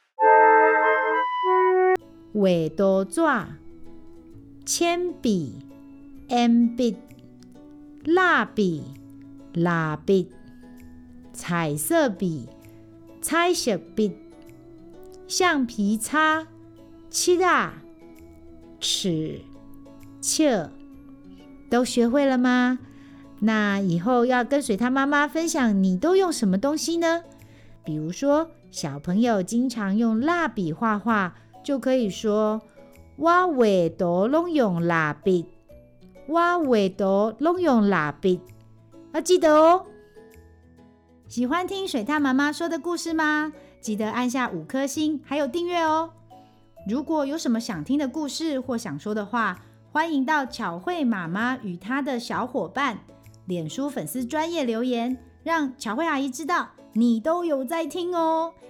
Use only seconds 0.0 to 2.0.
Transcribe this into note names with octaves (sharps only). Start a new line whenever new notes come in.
D#4 A4 C5 A5
C6
B5
F#4